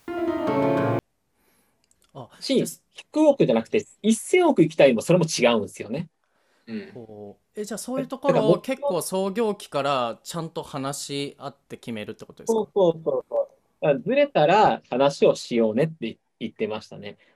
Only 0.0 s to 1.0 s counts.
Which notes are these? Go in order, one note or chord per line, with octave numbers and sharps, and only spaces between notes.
F4
E4
D#4
D4
C#3 A3 C#4
F3
A#2